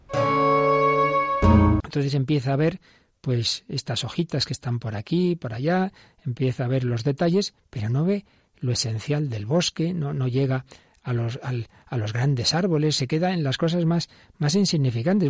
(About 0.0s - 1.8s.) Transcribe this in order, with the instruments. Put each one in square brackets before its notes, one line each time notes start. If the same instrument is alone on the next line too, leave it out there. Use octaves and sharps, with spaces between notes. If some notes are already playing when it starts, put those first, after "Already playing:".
[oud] D3 C#4 [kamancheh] C#5
[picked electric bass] A#1 F2 G#3 [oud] A2 D#4